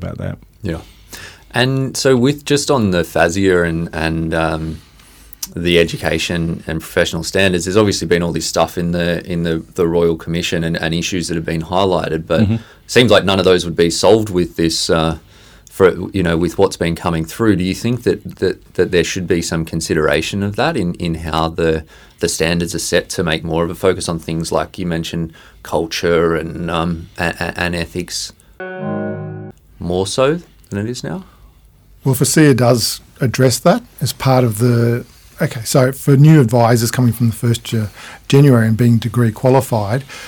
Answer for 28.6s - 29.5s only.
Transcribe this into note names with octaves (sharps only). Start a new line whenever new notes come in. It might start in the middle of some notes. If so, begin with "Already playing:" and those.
Already playing: F#3
G#2 D#3 G#3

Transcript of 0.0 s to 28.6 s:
about that. Yeah. And so, with just on the FASEA and and um, the education and professional standards, there's obviously been all this stuff in the in the, the Royal Commission and, and issues that have been highlighted, but seems like none of those would be solved with this. Uh, for you know, with what's been coming through, do you think that, that, that there should be some consideration of that in, in how the the standards are set to make more of a focus on things like you mentioned culture and um, and, and ethics